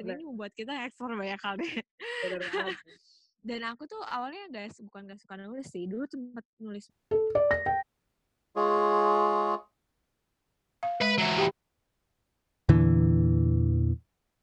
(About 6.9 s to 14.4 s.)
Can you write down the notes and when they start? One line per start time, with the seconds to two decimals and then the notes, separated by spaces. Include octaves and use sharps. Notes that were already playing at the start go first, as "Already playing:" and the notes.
7.11 A4
7.35 D5
7.51 A#6
7.66 G5
8.56 G#3 F4 G#4 C#5
10.83 F5
11.01 G#3 B4 B5
11.19 E3 F#3
11.38 G4 G5 B5
12.69 E2 A#2 D3 E3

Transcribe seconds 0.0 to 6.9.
ini membuat kita ekspor banyak hal deh. Dan aku tuh awalnya gak bukan gak suka nulis sih. Dulu sempat nulis